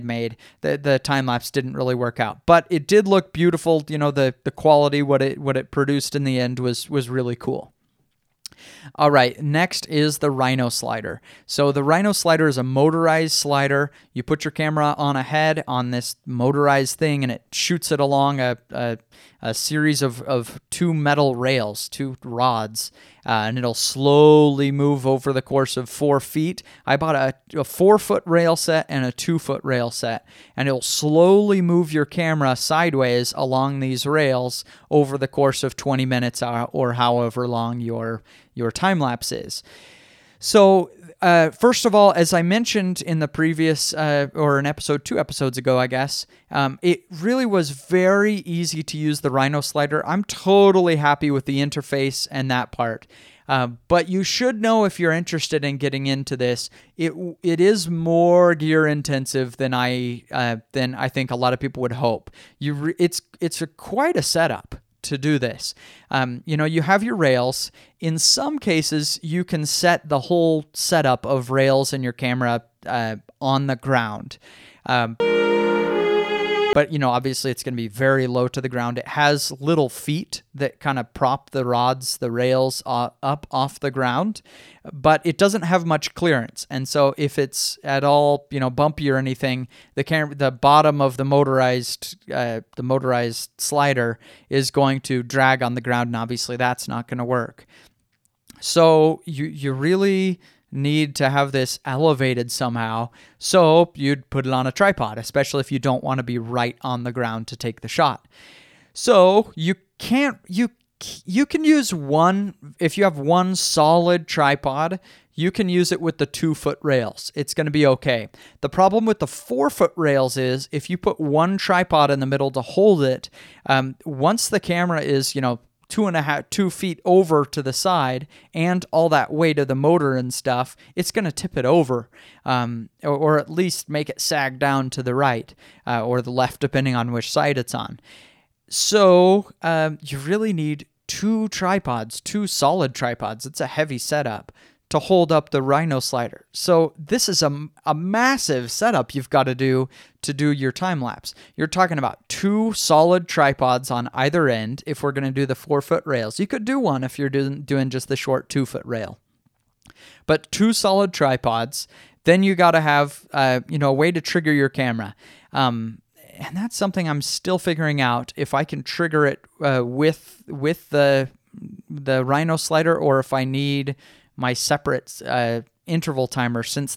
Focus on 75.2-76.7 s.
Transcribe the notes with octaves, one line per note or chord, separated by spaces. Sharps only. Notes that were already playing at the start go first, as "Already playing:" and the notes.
Already playing: F3 G#3 D4 A#4
G#4